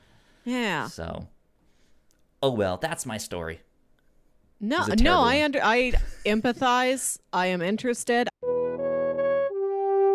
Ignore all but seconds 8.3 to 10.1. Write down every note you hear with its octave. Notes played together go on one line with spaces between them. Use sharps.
E2 B2 B4
C#5
C#5
G4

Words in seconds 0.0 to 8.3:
Yeah. So, oh well, that's my story. No, no. I under I empathize. I am interested.